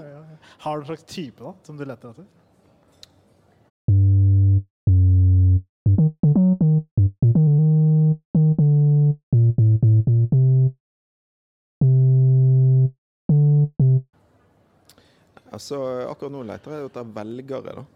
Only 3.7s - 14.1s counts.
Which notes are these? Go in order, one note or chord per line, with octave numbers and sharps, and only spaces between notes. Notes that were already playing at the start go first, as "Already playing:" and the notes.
G2
F#2
G2
D#3
D3
F#3
D#3
G2
A#2
D#3
D3
D#3
D#3
D3
A#2
A2
A2
A#2
C3
C3
D3
C3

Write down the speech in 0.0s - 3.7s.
Ja. Har du en slags type da, som du leter etter?